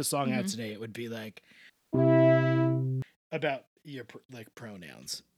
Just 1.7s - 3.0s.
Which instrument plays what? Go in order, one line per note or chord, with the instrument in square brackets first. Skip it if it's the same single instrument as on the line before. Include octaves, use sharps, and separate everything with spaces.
[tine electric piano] C3 [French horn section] E4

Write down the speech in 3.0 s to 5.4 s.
about your pr- like pronouns.